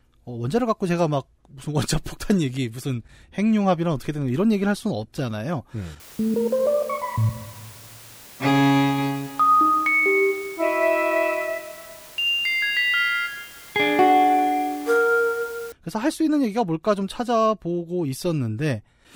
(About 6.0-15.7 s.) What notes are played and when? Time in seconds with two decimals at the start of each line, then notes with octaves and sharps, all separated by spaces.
6.19 A3
6.36 A#4
6.52 C5
6.67 D5
6.89 C#6
7.02 B5
7.17 A2
8.40 C#3 G#4
9.39 D#6
9.61 D#4
9.86 C#7
10.06 G4
10.60 E4 F#4 D#5 E5
12.18 F7
12.45 C7
12.62 G#6
12.77 B6
12.94 F6
13.76 D4 G#4
13.99 F#4
14.87 A#4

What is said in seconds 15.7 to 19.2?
그래서 할 수 있는 얘기가 뭘까 좀 찾아보고 있었는데